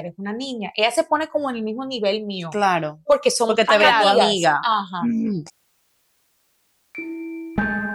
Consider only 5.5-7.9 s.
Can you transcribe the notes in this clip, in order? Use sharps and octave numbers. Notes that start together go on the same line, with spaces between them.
E4 D7
G#3 A3 G#5 G6 A6